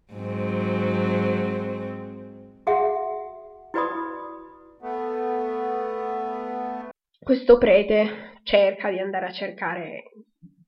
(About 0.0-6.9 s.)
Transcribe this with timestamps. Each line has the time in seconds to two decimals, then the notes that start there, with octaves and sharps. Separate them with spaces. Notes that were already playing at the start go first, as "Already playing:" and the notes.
0.14 G#2 F#3 C4
2.67 F#4 G#4 E5 F#5
3.74 E4 F#4 B4 D5 B5 D#6
4.82 A3 B3